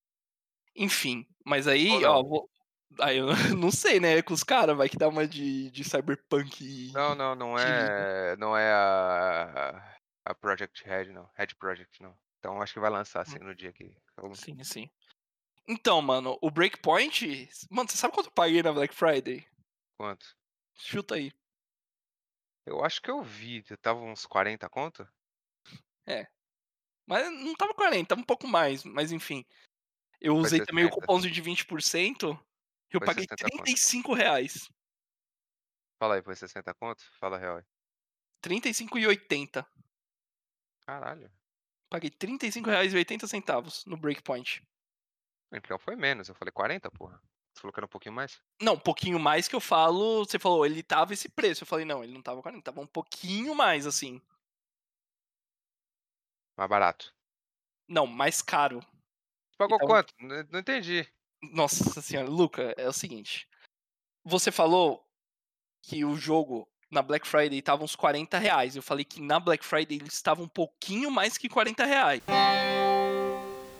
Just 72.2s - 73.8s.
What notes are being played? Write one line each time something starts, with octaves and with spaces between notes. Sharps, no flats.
G3 C4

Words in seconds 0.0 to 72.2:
Enfim, mas aí, ó, vou aí eu não sei, né, com os cara, vai que dá uma de de Cyberpunk Não, não, não é não é a a Project Red não, Red Project não. Então acho que vai lançar assim no dia que Sim, sim. Então, mano, o Breakpoint mano, você sabe quanto eu paguei na Black Friday? Quanto? Chuta aí. Eu acho que eu vi, estava uns 40 conto? É. Mas não estava 40, estava um pouco mais, mas enfim. Eu usei também o 60. cupomzinho de 20%, eu Foi paguei 60 trinta conto. e cinco reais. Fala aí, foi 60 conto? Fala real aí. 35,80. Caralho. Paguei R$ 35,80 no Breakpoint. Então foi menos, eu falei 40 porra. Você falou que era um pouquinho mais? Não, um pouquinho mais que eu falo, você falou: "Ele estava esse preço", eu falei: "Não, ele não estava 40, estava um pouquinho mais, assim". Mais barato. Não, mais caro. Você pagou Então quanto? Não entendi. Nossa senhora, Luca, é o seguinte, você falou que o jogo na Black Friday estava uns R$ 40, eu falei que na Black Friday ele estava um pouquinho mais que R$ 40,